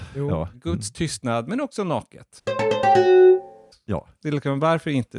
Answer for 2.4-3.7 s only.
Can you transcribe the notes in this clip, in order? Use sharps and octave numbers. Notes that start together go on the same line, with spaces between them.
C5
A4
C5
G4
F#4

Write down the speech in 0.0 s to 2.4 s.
Ja. Guds tystnad, men också naket.